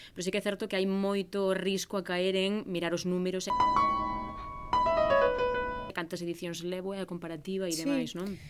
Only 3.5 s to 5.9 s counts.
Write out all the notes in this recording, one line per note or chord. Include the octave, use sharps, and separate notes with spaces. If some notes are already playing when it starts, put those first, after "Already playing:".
Already playing: B5
B5
C#6
B5
E5
D#5
C#5
B4
B4
B4